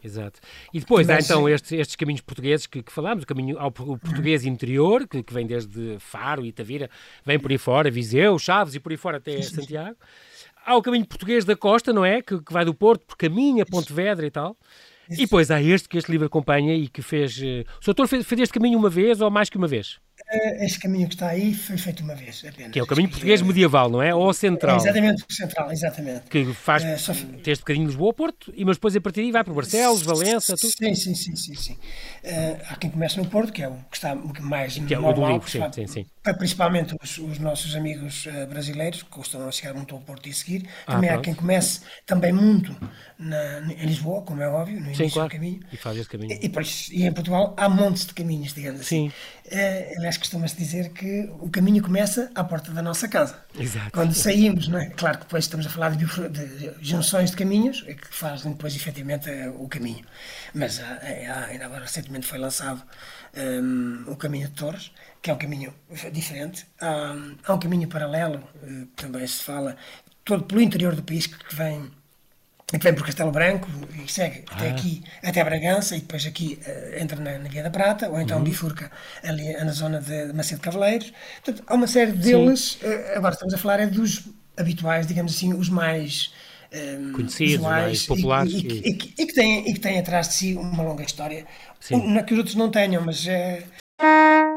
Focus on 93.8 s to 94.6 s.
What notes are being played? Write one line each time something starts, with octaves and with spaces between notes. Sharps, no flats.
D#4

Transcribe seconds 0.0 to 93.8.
Exato. E depois mas, há então estes, estes caminhos portugueses que, que falámos, o caminho ao o português interior, que, que vem desde Faro e Tavira, vem por aí fora, Viseu, Chaves e por aí fora até Santiago. Há o caminho português da costa, não é? Que, que vai do Porto por caminho a Pontevedra e tal. E depois há este que este livro acompanha e que fez. Uh, o doutor fez, fez este caminho uma vez ou mais que uma vez? Eh, este caminho que está aí foi feito uma vez apenas. Que é o caminho português medieval, não é? Ou central? É exatamente, central, exatamente. Que faz é, só... este bocadinho de Lisboa Porto, e mas depois a partir daí vai para Barcelos, Valença, tudo? Sim, sim, sim, sim. sim. Uh, há quem comece no Porto, que é o que está mais que é o do livro, sim, sim, sim. Principalmente os, os nossos amigos uh, brasileiros, que costumam chegar muito ao Porto e seguir. Ah, também há quem comece também muito na, em Lisboa, como é óbvio, no início sim, claro. do caminho. E faz esse caminho. E, e, e, em Portugal há montes de caminhos, digamos assim. Sim. Uh, aliás, costuma-se dizer que o caminho começa à porta da nossa casa. Exato. Quando saímos, não é? Claro que depois estamos a falar de, de junções de caminhos que fazem depois efetivamente o caminho. Mas há, ainda agora recentemente foi lançado um, o Caminho de Torres, que é um caminho diferente. Há, há um caminho paralelo, também se fala, todo pelo interior do país que vem que vem por Castelo Branco e segue ah. até aqui, até Bragança, e depois aqui uh, entra na, na, Via da Prata, ou então uhum. bifurca ali na zona de Macedo Cavaleiros. Portanto, há uma série deles, uh, agora estamos a falar é dos habituais, digamos assim, os mais um, conhecidos, mais populares. E, e, e, e, que têm, e que têm atrás de si uma longa história. Não é que os outros não tenham, mas é,